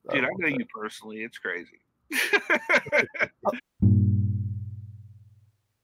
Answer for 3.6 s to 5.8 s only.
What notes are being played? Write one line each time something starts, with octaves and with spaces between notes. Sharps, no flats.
G2 A#2